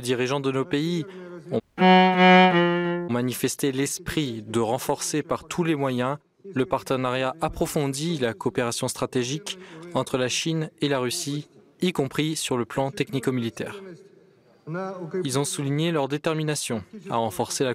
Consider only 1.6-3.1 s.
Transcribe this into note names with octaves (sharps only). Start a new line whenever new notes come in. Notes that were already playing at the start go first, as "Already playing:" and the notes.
F#3
F#3
F3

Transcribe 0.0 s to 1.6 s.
dirigeants de nos pays ont